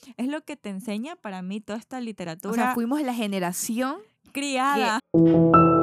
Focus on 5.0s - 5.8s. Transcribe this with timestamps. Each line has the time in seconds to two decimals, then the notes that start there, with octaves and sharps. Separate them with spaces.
5.14 E3
5.34 E3
5.54 E3 E6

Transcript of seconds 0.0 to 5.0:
es lo que te enseña para mí toda esta literatura O sea, fuimos la generación criada.